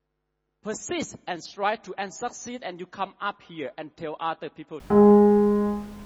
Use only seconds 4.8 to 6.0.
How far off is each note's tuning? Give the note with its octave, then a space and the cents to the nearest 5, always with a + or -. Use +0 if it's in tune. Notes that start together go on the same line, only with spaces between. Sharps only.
G#3 -10